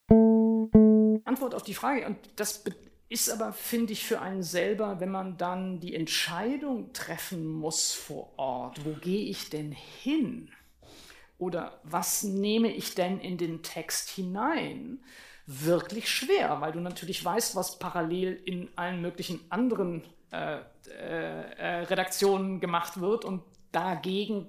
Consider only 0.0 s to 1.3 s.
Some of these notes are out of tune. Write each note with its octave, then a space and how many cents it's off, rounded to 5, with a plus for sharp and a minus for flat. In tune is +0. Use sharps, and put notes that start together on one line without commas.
A3 +25
A3 -25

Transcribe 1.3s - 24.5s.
Antwort auf die Frage. Und das ist aber, finde ich, für einen selber, wenn man dann die Entscheidung treffen muss vor Ort, wo gehe ich denn hin? Oder was nehme ich denn in den Text hinein? Wirklich schwer, weil du natürlich weißt, was parallel in allen möglichen anderen äh, äh, äh Redaktionen gemacht wird und dagegen